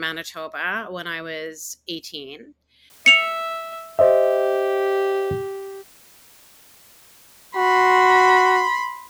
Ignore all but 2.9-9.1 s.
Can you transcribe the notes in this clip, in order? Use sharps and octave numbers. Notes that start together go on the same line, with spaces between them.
E5 C#7 F7
G4 C5 D#5 E5
F#4 B5 C6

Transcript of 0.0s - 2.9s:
Manitoba when I was 18